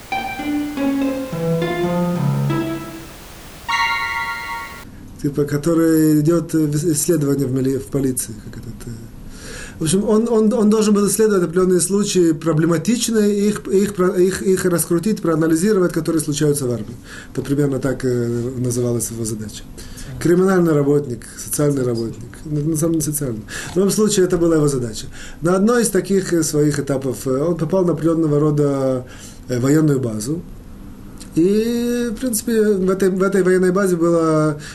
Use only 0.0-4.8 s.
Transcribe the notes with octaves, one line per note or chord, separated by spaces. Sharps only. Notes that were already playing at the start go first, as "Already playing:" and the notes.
G5
D4
C#4
C5
E3
F4
F3
C#2
E4
A#5 C#6 F6 B6 C7